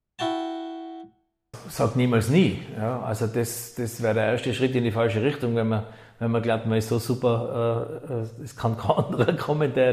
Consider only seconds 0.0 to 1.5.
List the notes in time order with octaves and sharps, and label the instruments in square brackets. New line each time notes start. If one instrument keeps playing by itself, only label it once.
[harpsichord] E4 F#4 G5 A5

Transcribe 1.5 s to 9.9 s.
sag niemals nie. Ja, also das, das wäre der erste Schritt in die falsche Richtung, wenn man, wenn man glaubt, man ist so super, äh, äh es kann kein anderer kommen, der